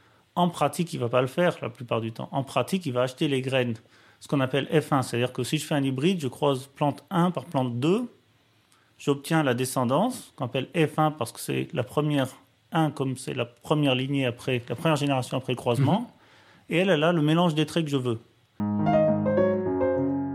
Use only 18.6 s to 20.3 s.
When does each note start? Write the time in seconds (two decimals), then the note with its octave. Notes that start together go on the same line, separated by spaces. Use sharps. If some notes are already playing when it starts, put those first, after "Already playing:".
Already playing: G#2
18.79 D#3
18.86 F5
18.93 D#5
19.08 G#2
19.26 C5
19.37 F#3 C#5
19.66 F#2
19.81 C5
19.96 C#3